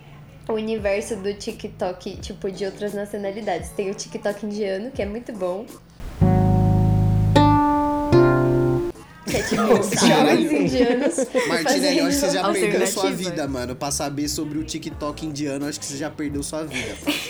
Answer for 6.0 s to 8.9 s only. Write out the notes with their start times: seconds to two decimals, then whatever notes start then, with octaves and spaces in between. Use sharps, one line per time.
6.21 G#1 F#3
7.36 D4
8.12 C3 F4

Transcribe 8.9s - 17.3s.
Que é tipo jovens indianos. Martinelli, eu acho que você já perdeu sua vida, mano. Pra saber sobre o TikTok indiano, eu acho que você já perdeu sua vida.